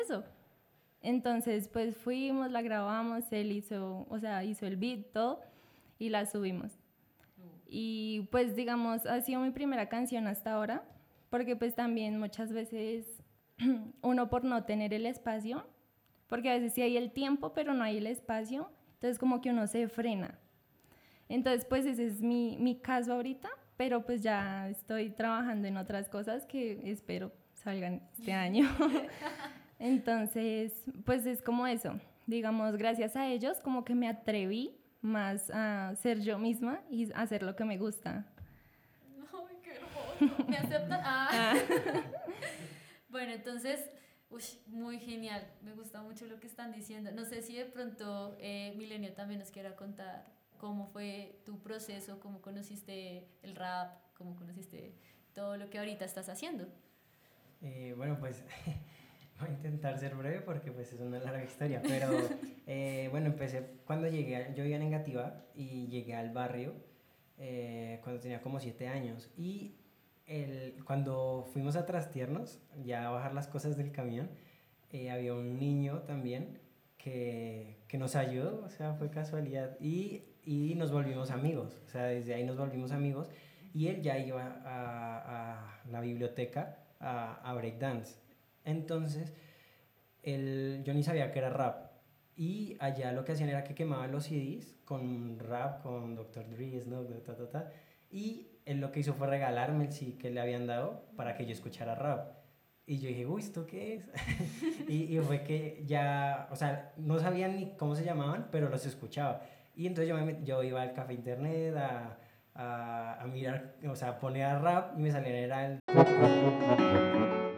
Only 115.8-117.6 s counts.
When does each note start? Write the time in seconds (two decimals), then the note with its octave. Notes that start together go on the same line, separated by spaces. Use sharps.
115.88 F#4
115.94 C#3 E3
116.06 F#4
116.18 B2 D3
116.24 C#4
116.41 C#3 C#4
116.60 C#4
116.66 B2
116.78 F#3
116.90 G2
116.95 F#3
117.13 A2 F#3
117.31 A4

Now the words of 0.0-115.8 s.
eso. Entonces, pues fuimos, la grabamos, él hizo, o sea, hizo el beat, todo, y la subimos. Y pues, digamos, ha sido mi primera canción hasta ahora, porque pues también muchas veces uno por no tener el espacio, porque a veces sí hay el tiempo, pero no hay el espacio, entonces como que uno se frena. Entonces, pues ese es mi, mi caso ahorita, pero pues ya estoy trabajando en otras cosas que espero salgan este año. Entonces, pues es como eso. Digamos, gracias a ellos como que me atreví más a ser yo misma y hacer lo que me gusta. ¡Ay, qué hermoso! ¿Me aceptan? Ah. ah. bueno, entonces, uy, muy genial. Me gusta mucho lo que están diciendo. No sé si de pronto eh, Milenio también nos quiera contar cómo fue tu proceso, cómo conociste el rap, cómo conociste todo lo que ahorita estás haciendo. Eh, bueno, pues Voy a intentar ser breve porque pues es una larga historia, pero eh, bueno, empecé cuando llegué, yo vivía en Engativá y llegué al barrio eh, cuando tenía como siete años. Y el, cuando fuimos a trastiernos, ya a bajar las cosas del camión, eh, había un niño también que, que, nos ayudó, o sea, fue casualidad. Y, y, nos volvimos amigos, o sea, desde ahí nos volvimos amigos. Y él ya iba a, a la biblioteca a, a breakdance entonces, el, yo ni sabía que era rap. Y allá lo que hacían era que quemaban los CDs con rap, con Dr. Dre, Snoop, ta, ta, ta. Y él lo que hizo fue regalarme el CD que le habían dado para que yo escuchara rap. Y yo dije, uy, ¿esto qué es? y, y, fue que ya, o sea, no sabían ni cómo se llamaban, pero los escuchaba. Y entonces yo, me, yo iba al café internet a, a, a, mirar, o sea, ponía rap y me salía era el